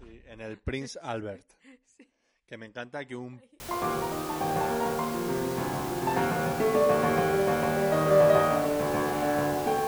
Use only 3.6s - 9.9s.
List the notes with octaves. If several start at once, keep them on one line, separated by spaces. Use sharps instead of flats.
F4 C6
D#2 D6
D#2
A#5
D#4
D#3 A5
D#2 G5
D#2 A5
A#3
D#2 A#5
A#3 C6
F3
C3
C3
D2
D2
F3
C3
A5
D#2 A#5
D#2
D#2
A3
A3 D5
D#2
D#2
D#2
G3
D#2
D#2
G3
D#3 D#5
G3 D5
D#2
D#5
D#2
D3
D3
D2
D2
D3
D3
D2
D2
A3 G5